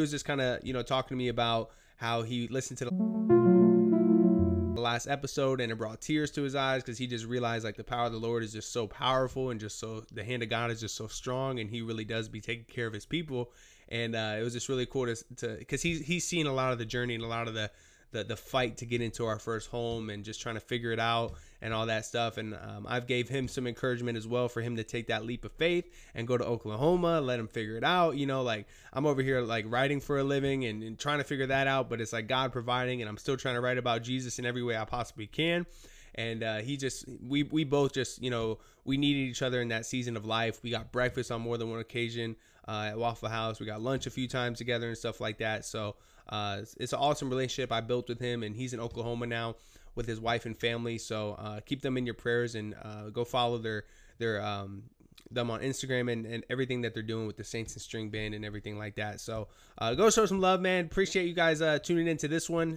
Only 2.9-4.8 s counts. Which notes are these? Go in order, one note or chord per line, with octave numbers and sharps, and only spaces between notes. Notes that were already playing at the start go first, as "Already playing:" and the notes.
Already playing: F#3
A3
A3
B2 F4
F#3
A3
F#3
F#3 E4
A3
F#3
F2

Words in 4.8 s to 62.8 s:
last episode and it brought tears to his eyes because he just realized like the power of the Lord is just so powerful and just so the hand of God is just so strong and he really does be taking care of his people. And uh, it was just really cool to because he's he's seen a lot of the journey and a lot of the the the fight to get into our first home and just trying to figure it out and all that stuff. And um, I've gave him some encouragement as well for him to take that leap of faith and go to Oklahoma, let him figure it out. You know, like I'm over here like writing for a living and, and trying to figure that out, but it's like God providing, and I'm still trying to write about Jesus in every way I possibly can and uh, he just we we both just you know we needed each other in that season of life. We got breakfast on more than one occasion uh, at Waffle House. We got lunch a few times together and stuff like that. So uh, it's, an awesome relationship I built with him, and he's in Oklahoma now with his wife and family. So uh, keep them in your prayers and uh, go follow their their um, them on Instagram and, and everything that they're doing with the Saints and String Band and everything like that. So uh, go show some love, man. Appreciate you guys uh, tuning into this one.